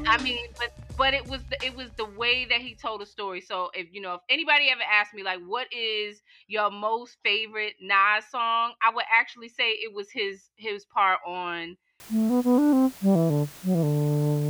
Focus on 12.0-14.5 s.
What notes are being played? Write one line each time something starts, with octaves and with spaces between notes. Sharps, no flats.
A3
B3
B3
D4
C4
G3
E3
D3
F#3
E3
D3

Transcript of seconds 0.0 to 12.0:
I mean, but but it was the, it was the way that he told a story. So if you know if anybody ever asked me like what is your most favorite Nas song, I would actually say it was his his part on